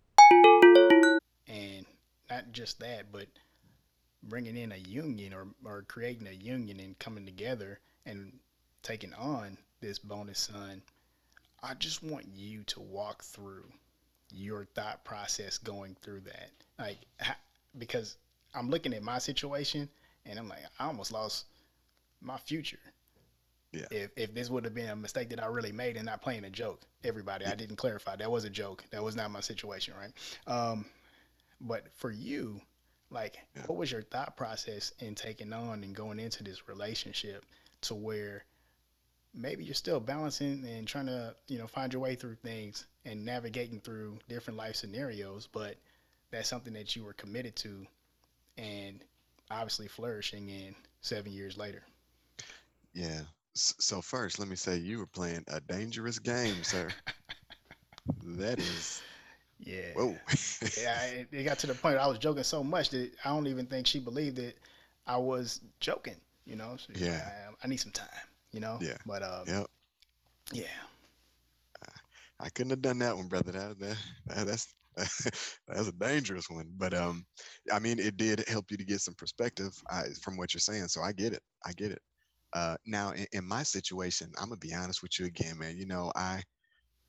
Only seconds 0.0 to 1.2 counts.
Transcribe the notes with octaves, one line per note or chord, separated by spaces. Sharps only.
G#5
F4
A4
F4
C#5
E4
F#6